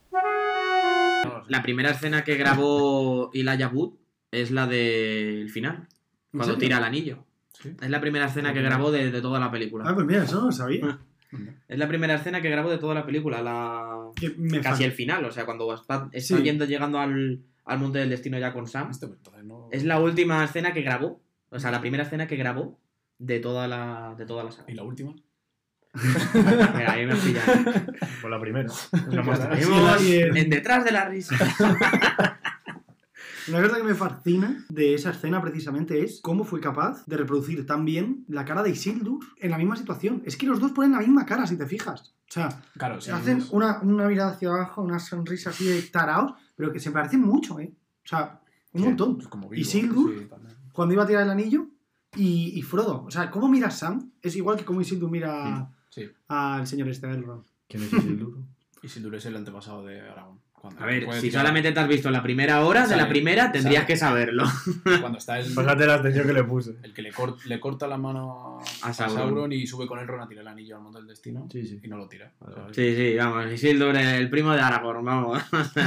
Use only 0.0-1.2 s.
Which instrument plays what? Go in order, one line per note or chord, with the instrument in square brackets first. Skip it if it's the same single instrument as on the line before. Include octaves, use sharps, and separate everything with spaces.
[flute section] F#4
[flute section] G#4 [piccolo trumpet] F#5
[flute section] F#4
F4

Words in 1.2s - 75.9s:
La primera escena que grabó Elijah Wood es la del final, cuando tira el anillo. Sí. Es la primera escena que grabó de, de toda la película. Ah, pues mira, eso no lo sabía. Es la primera escena que grabó de toda la película, la... Casi el final, o sea, cuando está, está Sí. yendo, llegando al, al monte del destino ya con Sam. Pues, no... Es la última escena que grabó, o sea, la primera escena que grabó de toda la, de toda la saga. ¿Y la última? Mira, ahí me pillan. Por la primera. En detrás de la risa. Una cosa que me fascina de esa escena precisamente es cómo fue capaz de reproducir tan bien la cara de Isildur en la misma situación. Es que los dos ponen la misma cara, si te fijas. O sea, Claro, sí. hacen es- una, una mirada hacia abajo, una sonrisa así de taraos, pero que se parecen mucho, ¿eh? O sea, un sí, montón. es como Bilbo, Isildur, sí, cuando iba a tirar el anillo, y, y Frodo. O sea, cómo mira Sam es igual que cómo Isildur mira Sí. al señor este Elrond. ¿Quién es Isildur? Isildur es el antepasado de Aragón. Cuando A ver, si tirar- solamente te has visto la primera hora de la primera, tendrías que saberlo. Cuando está el, Fíjate la atención que le puse. el que le, cor- le corta la mano a, Sauron. Sauron. y sube con el Ron a tirar el anillo al mundo del destino Sí, sí. y no lo tira. Sí, sí, vamos, Isildur, el primo de Aragorn, vamos.